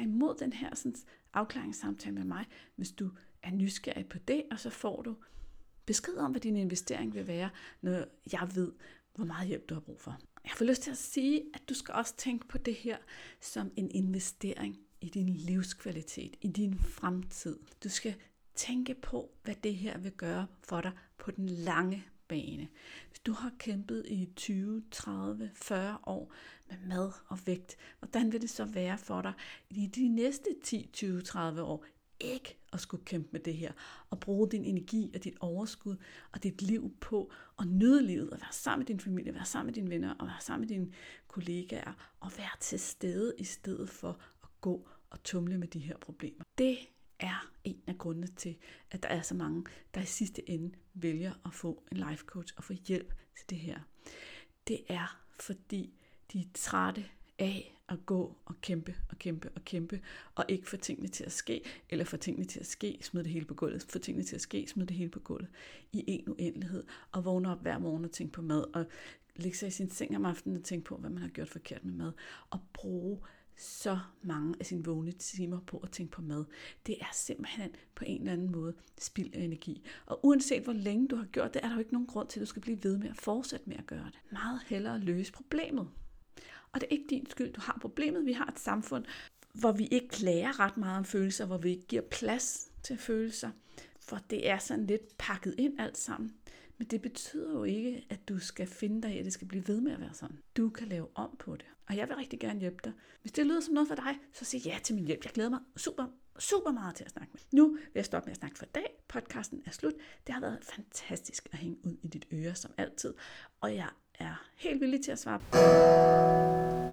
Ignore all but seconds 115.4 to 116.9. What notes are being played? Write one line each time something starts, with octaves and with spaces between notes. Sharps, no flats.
B2 E3 F#3 B3